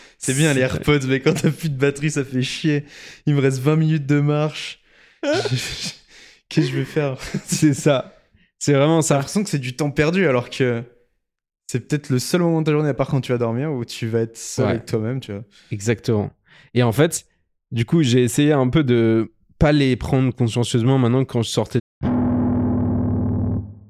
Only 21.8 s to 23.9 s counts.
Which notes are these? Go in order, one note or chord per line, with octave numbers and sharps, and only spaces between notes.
F1 G#2 B3